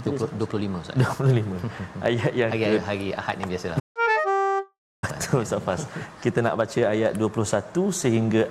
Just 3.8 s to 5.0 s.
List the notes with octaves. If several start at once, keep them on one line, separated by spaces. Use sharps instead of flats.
A#4
A4
D#5
G4